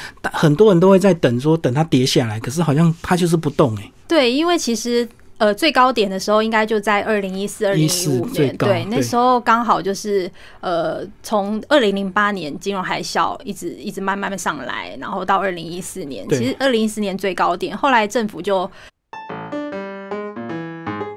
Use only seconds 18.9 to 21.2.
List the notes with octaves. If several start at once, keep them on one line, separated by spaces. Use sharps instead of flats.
A5
A1
D4
G3
G#3
A#2
E3
G#2
G#4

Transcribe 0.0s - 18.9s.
很多人都会在等，说等它跌下来，可是好像它就是不动哎。对，因为其实。呃，最高点的时候应该就在二零一四、二零一五年，对，那时候刚好就是呃，从二零零八年金融海啸一直一直慢慢的上来，然后到二零一四年，其实二零一四年最高点，后来政府就